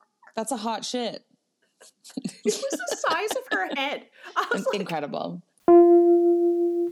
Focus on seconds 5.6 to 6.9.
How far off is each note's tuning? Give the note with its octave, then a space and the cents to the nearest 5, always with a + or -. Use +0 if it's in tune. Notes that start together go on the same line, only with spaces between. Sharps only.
F4 -20